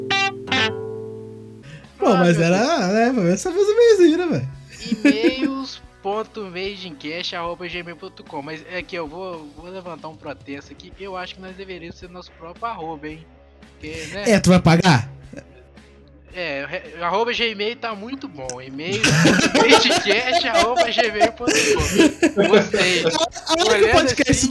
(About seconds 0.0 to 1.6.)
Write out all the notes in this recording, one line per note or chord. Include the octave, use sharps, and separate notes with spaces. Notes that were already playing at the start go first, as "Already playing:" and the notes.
Already playing: A2 C3
G4
G2 C4
A2 A3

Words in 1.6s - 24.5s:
Pô, Ah, mas era, né, pelo menos só fez o e-mailzinho, né, velho? e-mails.magecast.gmail.com Mas é que eu vou, vou levantar um protesto aqui. Eu acho que nós deveríamos ser nosso próprio arroba, hein? Porque, né? É, tu vai pagar? É, arroba gmail tá muito bom. E-mail podcast arroba gmail.com. Gostei. A hora que o podcast assim- se